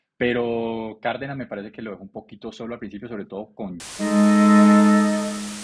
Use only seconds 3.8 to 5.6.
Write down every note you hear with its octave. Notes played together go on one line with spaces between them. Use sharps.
G#3 D#4 A4 D#5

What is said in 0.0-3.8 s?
pero Cárdenas me parece que lo dejó un poquito solo al principio, sobre todo con